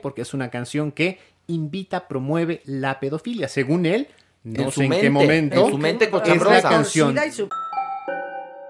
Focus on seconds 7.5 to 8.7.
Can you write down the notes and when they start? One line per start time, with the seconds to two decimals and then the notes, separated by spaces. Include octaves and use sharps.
7.51 E5 E6
7.73 G5 G#5
8.08 E4 C5 C#5 G#5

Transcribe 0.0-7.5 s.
Porque es una canción que invita, promueve la pedofilia. Según él, no En sé su en qué momento, en su mente es la canción